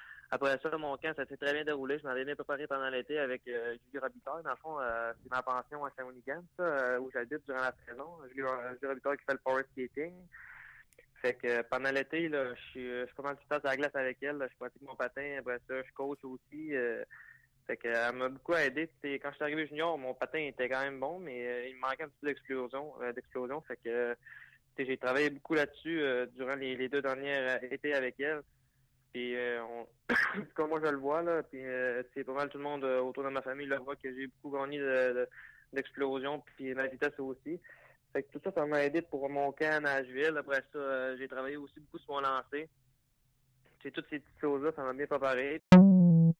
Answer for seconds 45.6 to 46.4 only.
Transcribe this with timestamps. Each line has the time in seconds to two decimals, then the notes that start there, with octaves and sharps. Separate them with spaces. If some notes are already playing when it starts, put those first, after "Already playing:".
45.72 F#3
45.81 G3
45.91 F#3
46.00 F3
46.11 E3